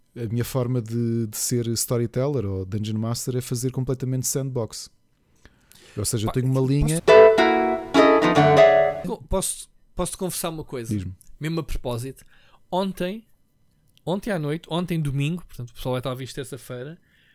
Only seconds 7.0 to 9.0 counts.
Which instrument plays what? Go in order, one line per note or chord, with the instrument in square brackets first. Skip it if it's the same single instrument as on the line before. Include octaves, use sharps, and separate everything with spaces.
[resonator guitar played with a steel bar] G4 A4 B4 E5
A#3 E4 F#4
C#4 E4 G#4 A4 D#5
F3 B3 D#4
F#2 D3 A3 F#5
G#4 C#5 D5 E5 F#5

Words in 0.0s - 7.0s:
a minha forma de, de ser storyteller ou dungeon master é fazer completamente sandbox. Ou seja, eu tenho uma linha.